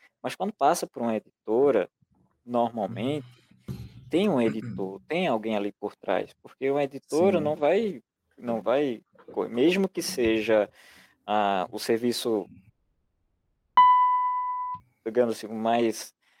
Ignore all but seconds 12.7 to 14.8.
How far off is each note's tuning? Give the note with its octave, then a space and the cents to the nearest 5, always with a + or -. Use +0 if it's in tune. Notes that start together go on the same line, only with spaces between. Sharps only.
B5 +15